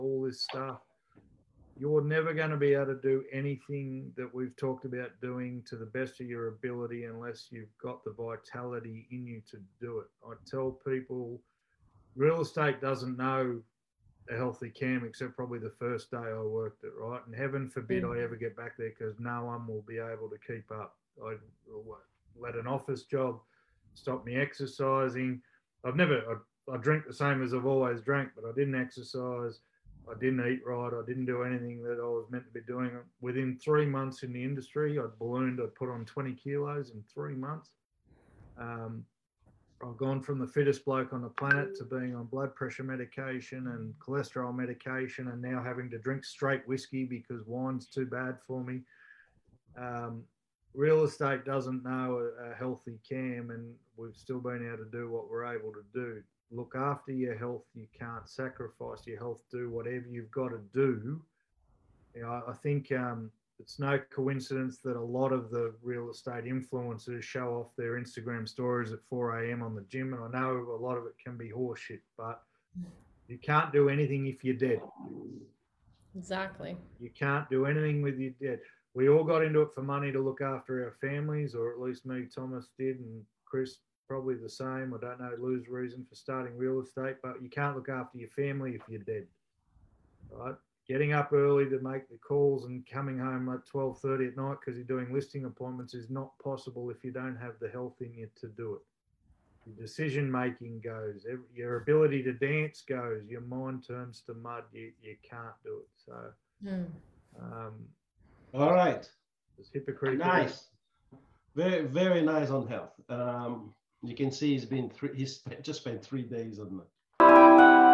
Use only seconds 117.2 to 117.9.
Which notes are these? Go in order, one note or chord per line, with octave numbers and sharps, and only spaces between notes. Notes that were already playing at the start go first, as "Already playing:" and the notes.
Already playing: G3 C4 E4
G#5
G5
F#5